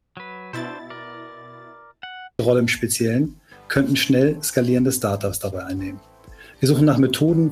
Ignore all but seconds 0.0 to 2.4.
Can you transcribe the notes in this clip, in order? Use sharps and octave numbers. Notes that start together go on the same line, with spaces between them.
F#3 B4
B2 D4 E4 C5 A6
A#4 D5
F#5